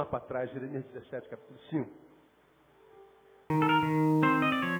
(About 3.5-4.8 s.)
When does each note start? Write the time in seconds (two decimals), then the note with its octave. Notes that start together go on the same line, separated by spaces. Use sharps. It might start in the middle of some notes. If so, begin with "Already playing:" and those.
Already playing: D#3
3.62 A4
3.69 A#4
3.83 D#3
4.23 C4 C5
4.42 D#5
4.52 D5
4.62 F3 C#5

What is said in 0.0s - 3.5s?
para trás, Jeremias 17, capítulo 5.